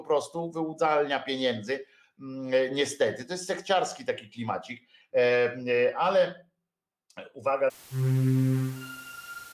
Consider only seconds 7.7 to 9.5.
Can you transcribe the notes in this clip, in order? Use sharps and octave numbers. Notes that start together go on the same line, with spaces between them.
C3
F6